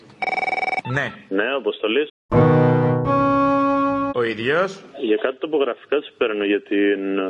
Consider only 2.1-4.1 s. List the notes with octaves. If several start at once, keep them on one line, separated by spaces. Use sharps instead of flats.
B2 D#3
C#4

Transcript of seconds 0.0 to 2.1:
Ναι. Ναι, αποστολής.